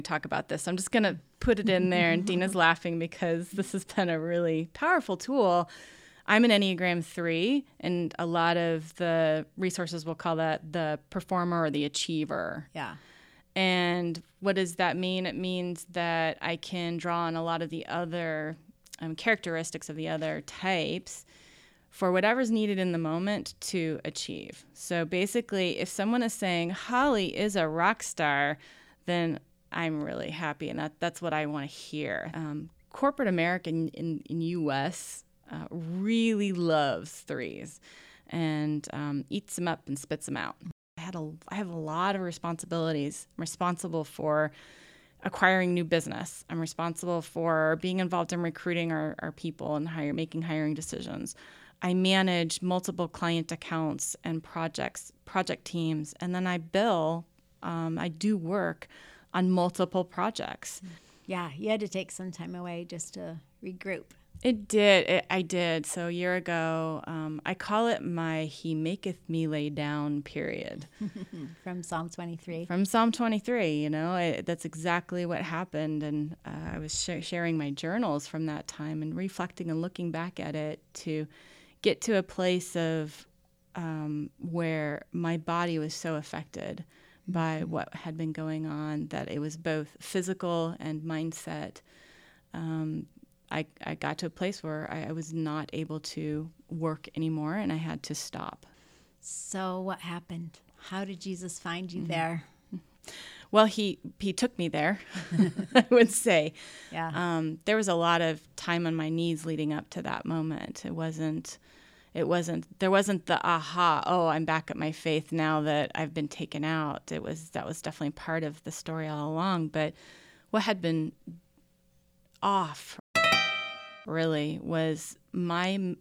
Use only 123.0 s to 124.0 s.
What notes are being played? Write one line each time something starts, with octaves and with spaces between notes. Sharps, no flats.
E5
D#5
G5